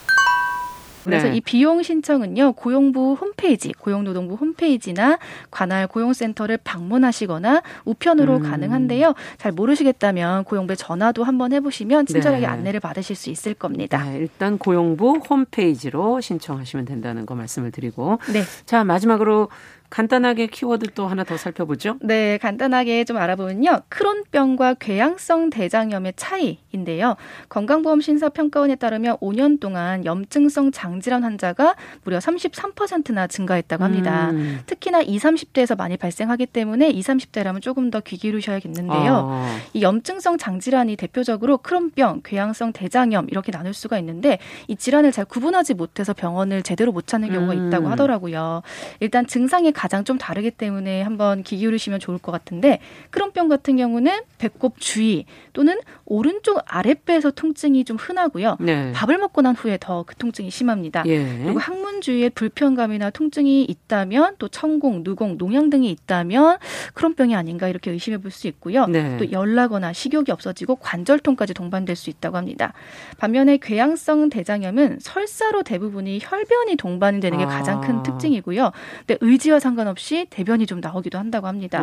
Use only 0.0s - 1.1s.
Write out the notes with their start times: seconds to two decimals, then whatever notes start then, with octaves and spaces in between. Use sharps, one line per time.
0.09 G6
0.18 C#6
0.27 B5